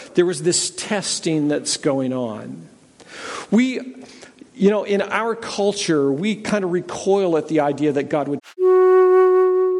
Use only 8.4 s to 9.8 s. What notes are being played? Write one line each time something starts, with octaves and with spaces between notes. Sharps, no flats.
F#4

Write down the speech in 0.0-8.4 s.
There was this testing that's going on. We, you know, in our culture, we kind of recoil at the idea that God would